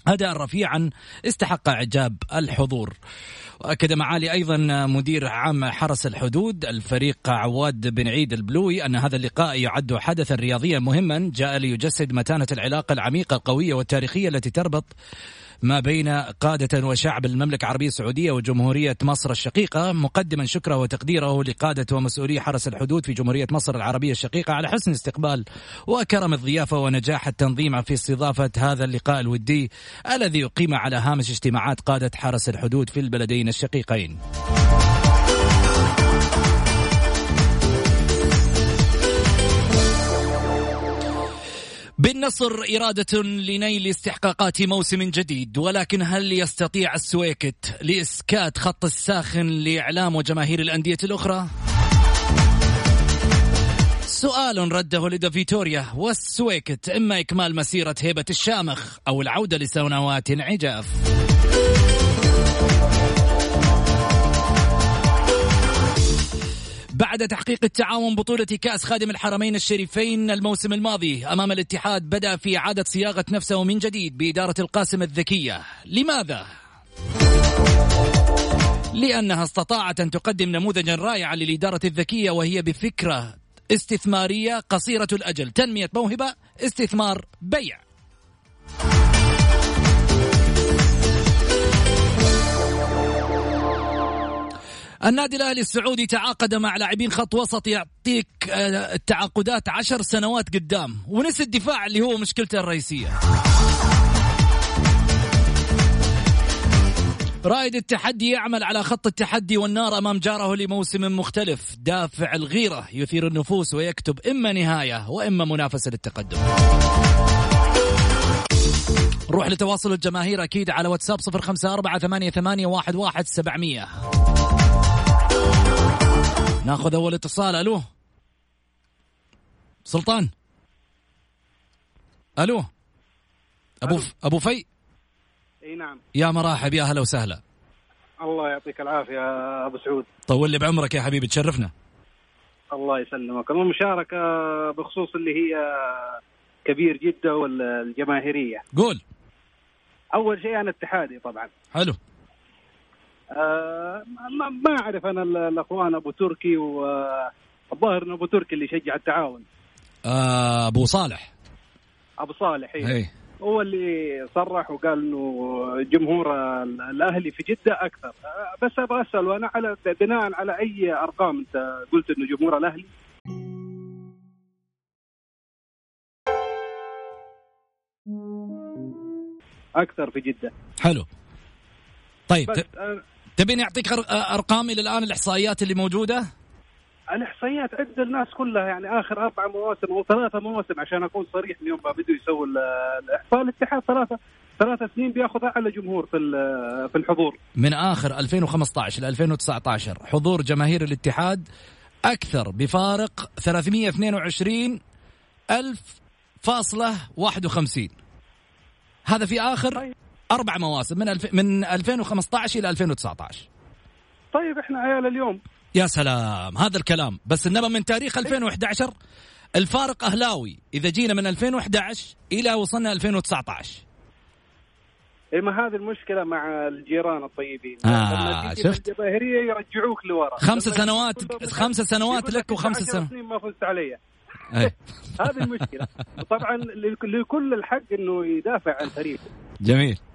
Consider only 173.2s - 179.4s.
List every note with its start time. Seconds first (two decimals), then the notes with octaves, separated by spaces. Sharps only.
173.25 C3 F#3 F#4
176.27 A4 C5 F#5 G5
178.06 G#3
178.49 D#4
178.76 C3
178.91 E4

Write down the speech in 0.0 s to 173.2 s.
أداء رفيعا استحق إعجاب الحضور. وأكد معالي أيضا مدير عام حرس الحدود الفريق عواد بن عيد البلوي أن هذا اللقاء يعد حدثا رياضيا مهما جاء ليجسد متانة العلاقة العميقة القوية والتاريخية التي تربط ما بين قادة وشعب المملكة العربية السعودية وجمهورية مصر الشقيقة مقدما شكره وتقديره لقادة ومسؤولي حرس الحدود في جمهورية مصر العربية الشقيقة على حسن استقبال وكرم الضيافة ونجاح التنظيم في استضافة هذا اللقاء الودي الذي يقيم على هامش اجتماعات قادة حرس الحدود في البلدين الشقيقين. بالنصر إرادة لنيل استحقاقات موسم جديد ولكن هل يستطيع السويكت لإسكات خط الساخن لإعلام وجماهير الأندية الأخرى؟ سؤال رده لدى فيتوريا والسويكت إما إكمال مسيرة هيبة الشامخ أو العودة لسنوات عجاف بعد تحقيق التعاون بطولة كأس خادم الحرمين الشريفين الموسم الماضي أمام الاتحاد بدأ في إعادة صياغة نفسه من جديد بإدارة القاسم الذكية. لماذا؟ لأنها استطاعت أن تقدم نموذجا رائعا للإدارة الذكية وهي بفكرة استثمارية قصيرة الأجل. تنمية موهبة استثمار بيع. النادي الأهلي السعودي تعاقد مع لاعبين خط وسط يعطيك آه، التعاقدات عشر سنوات قدام ونسي الدفاع اللي هو مشكلته الرئيسية. رائد التحدي يعمل على خط التحدي والنار أمام جاره لموسم مختلف. دافع الغيرة يثير النفوس ويكتب إما نهاية وإما منافسة للتقدم. روح لتواصل الجماهير أكيد على واتساب صفر خمسة أربعة ثمانية, ثمانية واحد, واحد سبعمية. ناخذ أول اتصال. ألو؟ سلطان؟ ألو؟ أبو ألو. أبو في؟ إي نعم. يا مراحب يا هلا وسهلا. الله يعطيك العافية أبو سعود. طول لي بعمرك يا حبيبي تشرفنا. الله يسلمك. المشاركة بخصوص اللي هي كبير جدا والجماهيرية. قول. أول شيء أنا اتحادي طبعا. حلو. آه ما أعرف أنا الأخوان أبو تركي والظاهر إنه أبو تركي اللي يشجع التعاون. آه أبو صالح. أبو صالح إيه. هو اللي صرح وقال إنه جمهور الأهلي في جدة أكثر. آه، بس أبغى أسأل وأنا على بناء على أي أرقام أنت قلت إنه جمهور الأهلي